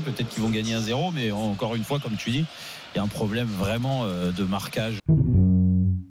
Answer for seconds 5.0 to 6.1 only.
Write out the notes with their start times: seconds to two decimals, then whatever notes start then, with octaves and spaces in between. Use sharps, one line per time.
5.09 E3
5.17 C3
5.25 B2
5.34 F#2